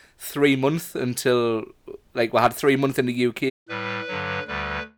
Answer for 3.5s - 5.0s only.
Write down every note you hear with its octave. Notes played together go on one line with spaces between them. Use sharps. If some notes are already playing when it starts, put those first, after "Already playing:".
A2 G3 B4
G2 D3 F#3
D2 D3 G3 B4